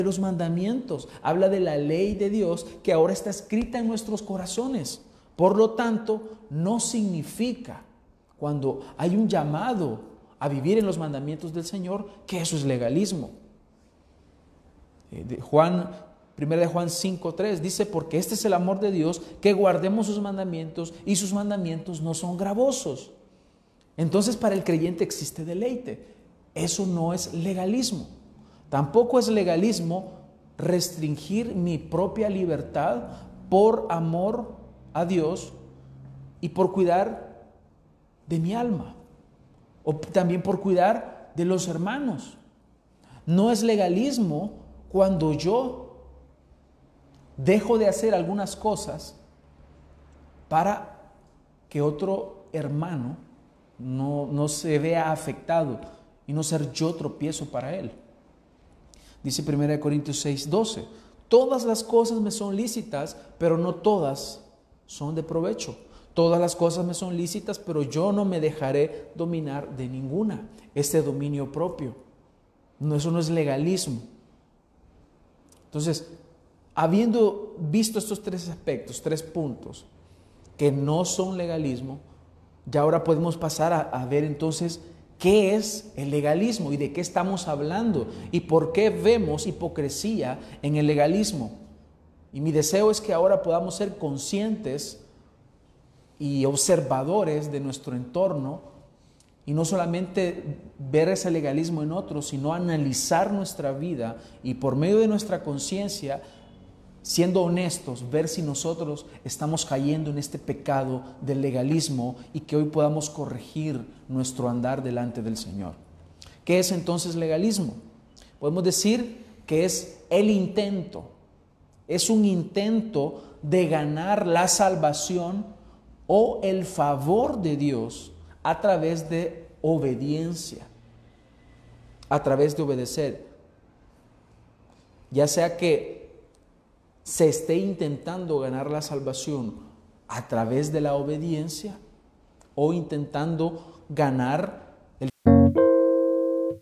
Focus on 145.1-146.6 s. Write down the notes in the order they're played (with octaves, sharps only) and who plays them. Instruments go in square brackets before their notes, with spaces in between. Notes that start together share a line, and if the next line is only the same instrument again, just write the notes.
[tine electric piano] F#2 C#3 A#3 C#4 C#5
E4 A#4 C5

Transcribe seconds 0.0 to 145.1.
los mandamientos, habla de la ley de Dios que ahora está escrita en nuestros corazones. Por lo tanto, no significa cuando hay un llamado a vivir en los mandamientos del Señor que eso es legalismo. Eh, Juan 1 de Juan 5:3 dice, porque este es el amor de Dios, que guardemos sus mandamientos y sus mandamientos no son gravosos. Entonces para el creyente existe deleite. Eso no es legalismo. Tampoco es legalismo restringir mi propia libertad por amor a Dios y por cuidar de mi alma. O también por cuidar de los hermanos. No es legalismo cuando yo dejo de hacer algunas cosas para que otro hermano no, se vea afectado y no ser yo tropiezo para él. Dice 1 Corintios 6, 12, todas las cosas me son lícitas, pero no todas son de provecho. Todas las cosas me son lícitas, pero yo no me dejaré dominar de ninguna. Este dominio propio. No, eso no es legalismo. Entonces, habiendo visto estos tres aspectos, tres puntos, que no son legalismo, ya ahora podemos pasar a, ver entonces qué es el legalismo y de qué estamos hablando y por qué vemos hipocresía en el legalismo. Y mi deseo es que ahora podamos ser conscientes y observadores de nuestro entorno y no solamente ver ese legalismo en otros, sino analizar nuestra vida y por medio de nuestra conciencia siendo honestos, ver si nosotros estamos cayendo en este pecado del legalismo y que hoy podamos corregir nuestro andar delante del Señor. ¿Qué es entonces legalismo? Podemos decir que es el intento, es un intento de ganar la salvación o el favor de Dios a través de obediencia, a través de obedecer. Ya sea que se esté intentando ganar la salvación a través de la obediencia o intentando ganar el